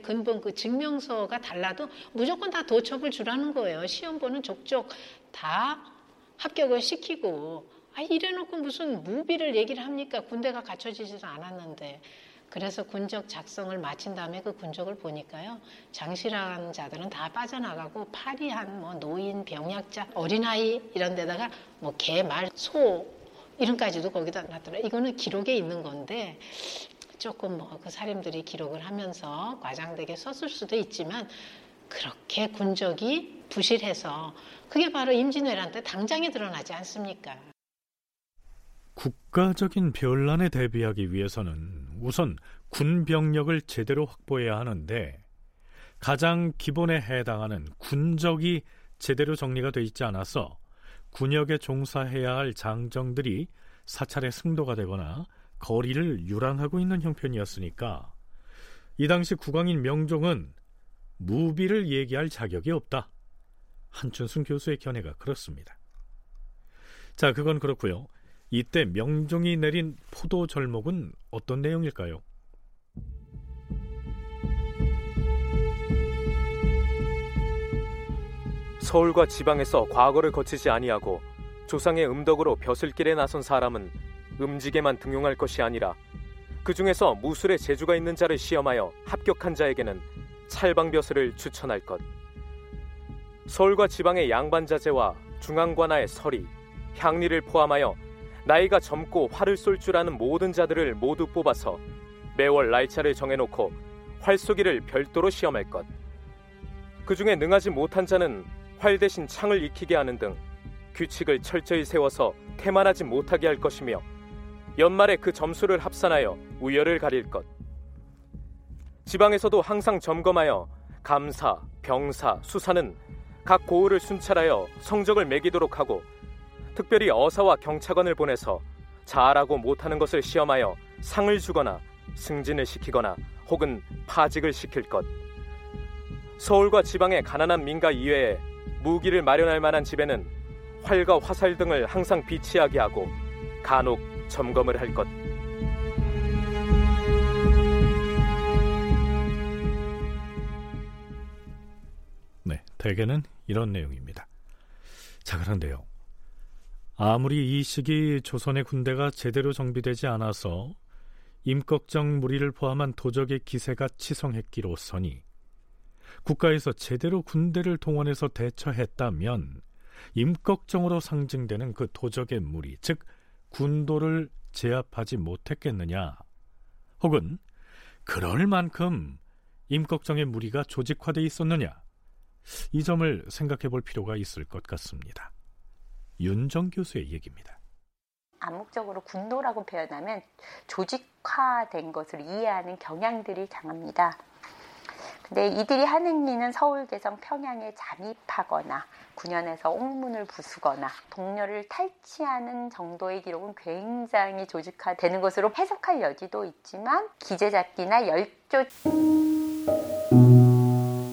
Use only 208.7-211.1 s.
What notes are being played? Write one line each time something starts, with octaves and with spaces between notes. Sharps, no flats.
D#4
D#5
B2